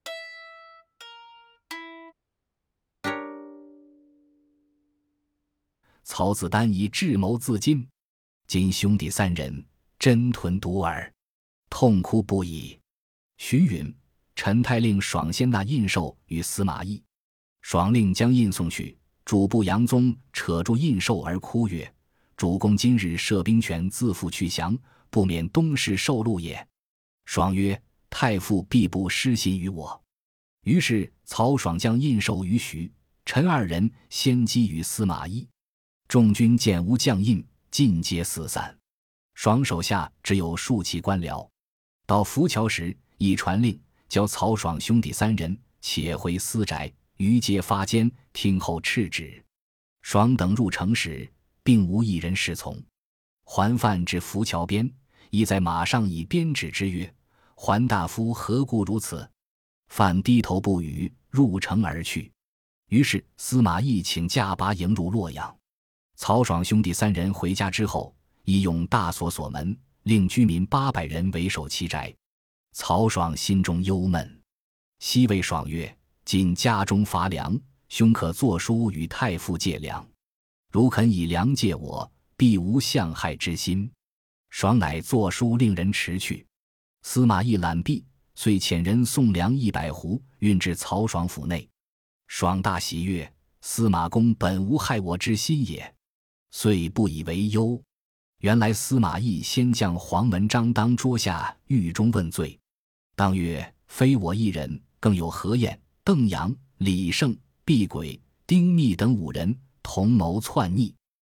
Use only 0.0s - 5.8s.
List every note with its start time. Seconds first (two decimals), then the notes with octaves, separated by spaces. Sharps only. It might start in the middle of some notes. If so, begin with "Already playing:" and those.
0.06 E5
1.01 A#4
1.71 E4
3.04 D4 G4 A#4 C#5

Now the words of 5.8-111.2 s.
：“曹子丹以智谋自尽，今兄弟三人真屯独耳，痛哭不已。”徐允、陈太令爽先纳印绶与司马懿，爽令将印送去。主簿杨宗扯住印绶而哭曰：“主公今日设兵权，自负去降，不免东市受禄也。”爽曰：“太傅必不失信于我。”于是曹爽将印绶于徐、陈二人，先击于司马懿。众军见无将印，尽皆四散。爽手下只有数骑官僚。到浮桥时，已传令，教曹爽兄弟三人且回私宅。于皆发监听候敕旨，爽等入城时，并无一人侍从。桓范至浮桥边，亦在马上以鞭指之曰：“桓大夫何故如此？”范低头不语，入城而去。于是司马懿请驾拔迎入洛阳。曹爽兄弟三人回家之后，已用大锁锁门，令居民八百人为守其宅。曹爽心中忧闷，西魏爽曰。今家中乏粮，兄可作书与太傅借粮。如肯以粮借我，必无相害之心。爽乃作书令人持去。司马懿览毕，遂遣人送粮一百斛，运至曹爽府内。爽大喜曰：“司马公本无害我之心也。”遂不以为忧。原来司马懿先将黄门张当捉下狱中问罪。当曰：“非我一人，更有何晏。”邓阳、李胜、毕轨、丁密等五人同谋篡逆，